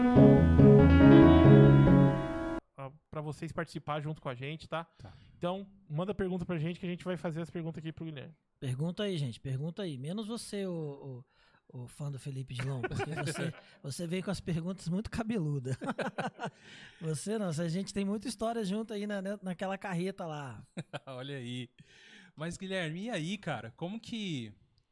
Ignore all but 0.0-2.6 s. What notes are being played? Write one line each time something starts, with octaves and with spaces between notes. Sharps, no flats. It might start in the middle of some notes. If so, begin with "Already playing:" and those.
Already playing: B3
C#3 G#3 C#4
E2
C#3 G#3 C#4
E2 C#4
C#4
C#3 G#3 C#4 D#4
E4
E2 F#4
C#3 G#3 C#4
C#2
C#3 F#3 C#4